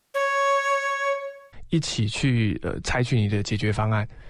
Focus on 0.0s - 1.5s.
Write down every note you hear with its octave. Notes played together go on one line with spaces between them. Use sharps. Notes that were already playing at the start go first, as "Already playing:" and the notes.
C#5